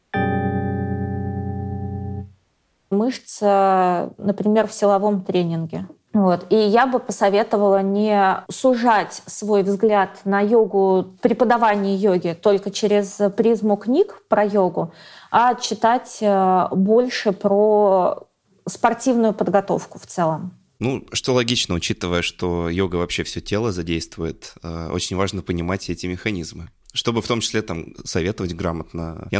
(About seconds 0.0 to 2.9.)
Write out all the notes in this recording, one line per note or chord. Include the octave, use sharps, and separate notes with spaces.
F#2 B2 G3 G#4 G5 A6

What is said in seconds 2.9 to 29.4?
мышц, а, например, в силовом тренинге. Вот. И я бы посоветовала не сужать свой взгляд на йогу, преподавание йоги только через призму книг про йогу, а читать э, больше про спортивную подготовку в целом. Ну, что логично, учитывая, что йога вообще все тело задействует, э, очень важно понимать эти механизмы. Чтобы в том числе там советовать грамотно. Я,